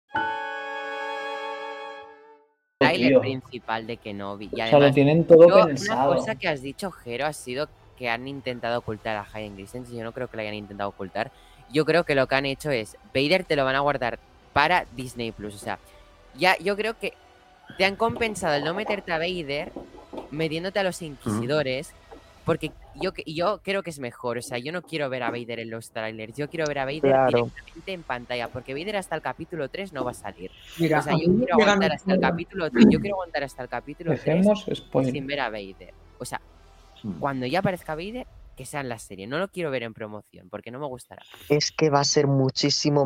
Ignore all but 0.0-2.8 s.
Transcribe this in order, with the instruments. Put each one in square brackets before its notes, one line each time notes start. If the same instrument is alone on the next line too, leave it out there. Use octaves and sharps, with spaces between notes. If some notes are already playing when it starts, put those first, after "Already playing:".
[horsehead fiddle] D4 A4 [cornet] C#5 [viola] G#5 [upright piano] A5 F#6